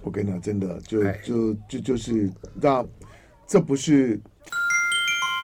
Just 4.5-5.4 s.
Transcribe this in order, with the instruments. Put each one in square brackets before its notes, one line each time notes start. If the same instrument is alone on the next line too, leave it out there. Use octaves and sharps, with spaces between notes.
[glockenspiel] F6
C7
G7
D7
C6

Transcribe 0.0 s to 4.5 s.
我跟你讲，真的就就就就是让这不是。